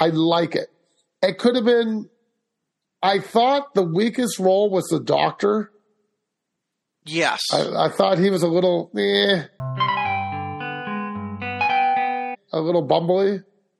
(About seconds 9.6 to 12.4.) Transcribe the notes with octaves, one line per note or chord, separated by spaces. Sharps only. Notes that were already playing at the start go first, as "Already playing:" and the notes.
Already playing: C3
G3 C6
B5
G#5
G2 G5
D3
B3
G#3
G2
B3
G#5
B3 G5
B3